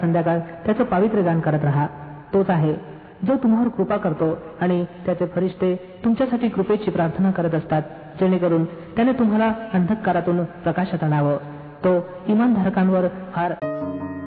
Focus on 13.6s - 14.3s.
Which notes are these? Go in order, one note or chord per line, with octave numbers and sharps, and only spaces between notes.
D3 D#5
F#2
F#2